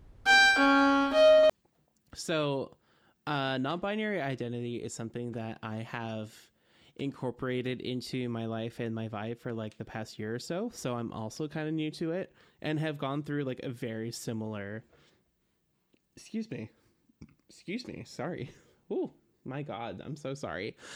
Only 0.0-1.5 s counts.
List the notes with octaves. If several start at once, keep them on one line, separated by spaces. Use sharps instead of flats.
G5
C#4
D#5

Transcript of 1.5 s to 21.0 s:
So, uh, non binary identity is something that I have incorporated into my life and my vibe for like the past year or so. So, I'm also kind of new to it and have gone through like a very similar. Excuse me. Excuse me. Sorry. Oh, my God. I'm so sorry.